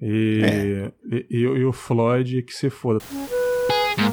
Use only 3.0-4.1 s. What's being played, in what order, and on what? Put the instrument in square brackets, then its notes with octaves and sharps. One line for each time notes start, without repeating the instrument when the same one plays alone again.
[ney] C#4
B4
[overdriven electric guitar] G#4
[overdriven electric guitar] G#2 [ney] A#3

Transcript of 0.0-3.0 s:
E, É. e, e o- e o Floyd, que se foda.